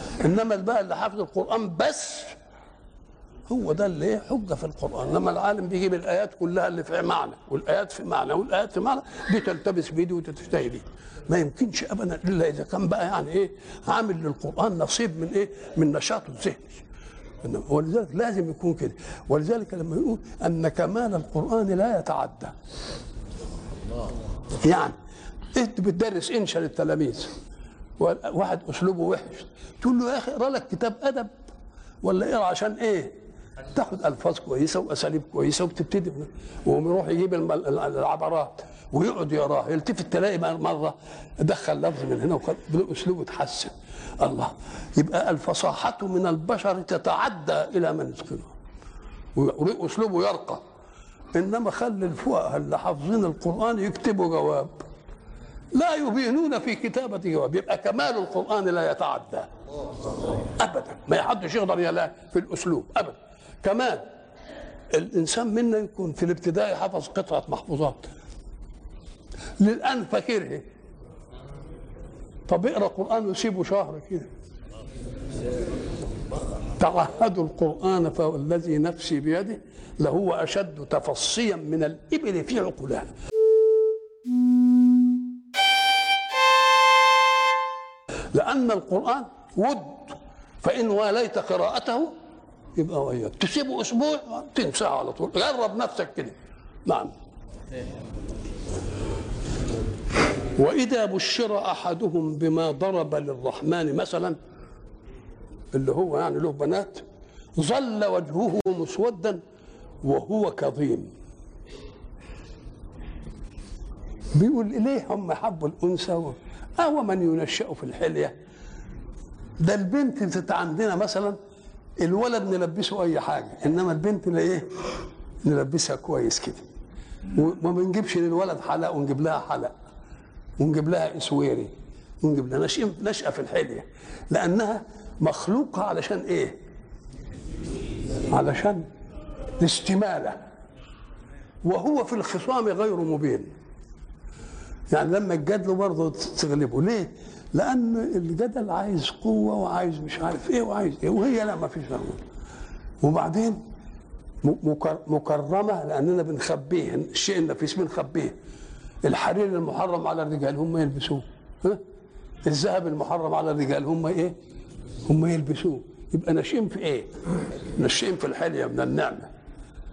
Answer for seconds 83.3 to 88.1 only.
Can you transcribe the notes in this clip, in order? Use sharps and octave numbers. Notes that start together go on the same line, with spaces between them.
A4
B3
G5
C5 A5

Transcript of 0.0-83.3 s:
إنما بقى اللي حافظ القرآن بس هو ده اللي إيه حجة في القرآن. لما العالم بيجيب الايات كلها اللي في معنى والآيات في معنى والآيات في معنى دي تلتبس بيدي وتتشتهي بيه. ما يمكنش ابدا إلا إذا كان بقى يعني إيه عامل للقرآن نصيب من إيه من نشاطه الذهني. ولذلك لازم يكون كده. ولذلك لما يقول أن كمال القرآن لا يتعدى. يعني أنت بتدرس انشا للتلاميذ واحد أسلوبه وحش. تقول له يا أخي اقرا لك كتاب أدب ولا اقرا عشان إيه؟ تاخد ألفاظ كويسة وأساليب كويسة وبتبتدي ويقوم يروح يجيب العبارات ويقعد يقرأها. يلتفت تلاقي مرة دخل لفظ من هنا وخد اسلوبه اتحسن الله. يبقى الفصاحه من البشر تتعدى إلى من يتقنها واسلوبه يرقى. إنما خلي الفقهاء اللي حافظين القرآن يكتبوا جواب. لا يبينون في كتابة جواب. يبقى كمال القرآن لا يتعدى. ما حدش يقدر يلا في الأسلوب أبدا. كمان الإنسان منا يكون في الابتدائي حفظ قطعة محفوظات. للآن فاكرها طب اقرأ قرآن وسيبه شهر كده. تعهدوا القرآن فوالذي نفسي بيده لهو أشد تفصيا من الإبل في عقولها